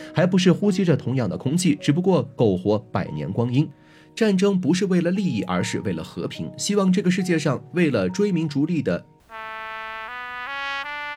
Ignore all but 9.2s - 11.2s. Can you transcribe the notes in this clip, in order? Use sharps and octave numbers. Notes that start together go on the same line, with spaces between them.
A3
B3
C#4
D4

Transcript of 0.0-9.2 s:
还不是呼吸着同样的空气，只不过苟活百年光阴。战争不是为了利益，而是为了和平。希望这个世界上为了追名逐利的